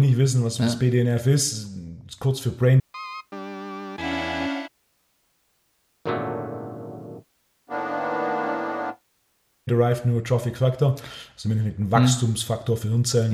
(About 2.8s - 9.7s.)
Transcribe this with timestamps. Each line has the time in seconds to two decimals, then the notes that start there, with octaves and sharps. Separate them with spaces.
2.94 C6 D#6
3.32 G3 D4
3.98 E2 C#4 D4 E4 F5 F#5 G#5
6.06 G#1 F#2 A#2 D3 F#3 A3
7.70 A2 D#3 A#3 B3 D4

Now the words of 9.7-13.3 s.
Derived Neurotrophic Factor, also ein Wachstumsfaktor für Hirnzellen,